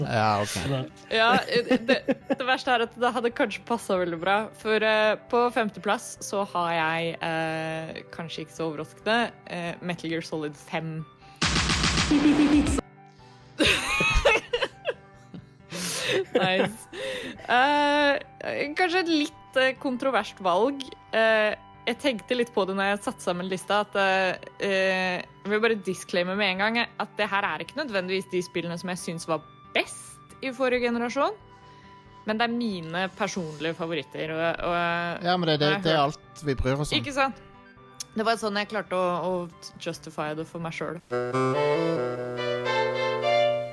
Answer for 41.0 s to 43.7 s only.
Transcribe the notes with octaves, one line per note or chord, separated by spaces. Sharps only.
B2
C3
D3 A4 C5
E3
B2
B2
B4 D5
A4 C5
A4 C5
D5 F5